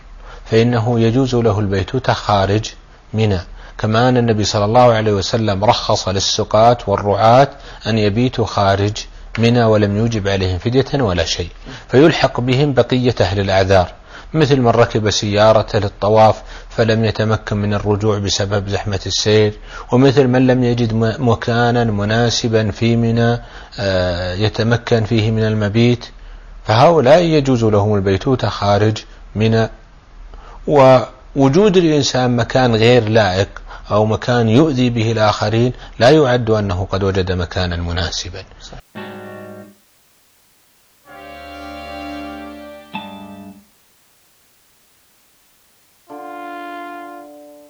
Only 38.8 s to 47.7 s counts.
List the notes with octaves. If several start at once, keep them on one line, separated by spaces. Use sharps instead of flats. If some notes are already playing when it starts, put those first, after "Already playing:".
G#2 G3 G#3 F#4 A5
D2 C4 D4 G4 C#5 F5
G2 G#3 A5
D3 F4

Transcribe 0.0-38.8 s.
فإنه يجوز له البيتوتة خارج منى كما أن النبي صلى الله عليه وسلم رخص للسقاة والرعاة أن يبيتوا خارج منى ولم يوجب عليهم فدية ولا شيء. فيلحق بهم بقية أهل الأعذار. مثل من ركب سيارة للطواف فلم يتمكن من الرجوع بسبب زحمة السير ومثل من لم يجد مكانا مناسبا في منى آه، يتمكن فيه من المبيت فهؤلاء يجوز لهم البيتوتة خارج منى. ووجود الإنسان مكان غير لائق أو مكان يؤذي به الآخرين لا يعد أنه قد وجد مكانا مناسبا.